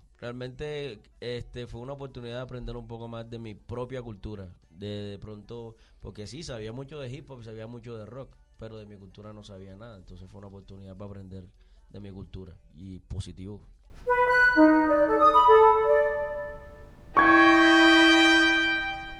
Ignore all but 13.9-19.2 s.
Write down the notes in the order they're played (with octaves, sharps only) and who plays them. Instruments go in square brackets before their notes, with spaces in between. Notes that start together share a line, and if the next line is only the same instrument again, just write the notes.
[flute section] B4
F#6
D#4
D5
A4
D#6
B5
A4
D5
[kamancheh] E4 D#5 [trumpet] G5 [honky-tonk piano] C#6 G#6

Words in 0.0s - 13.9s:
realmente este fue una oportunidad de aprender un poco más de mi propia cultura. De, de pronto, porque sí, sabía mucho de hip hop, sabía mucho de rock, pero de mi cultura no sabía nada. Entonces fue una oportunidad para aprender de mi cultura y positivo.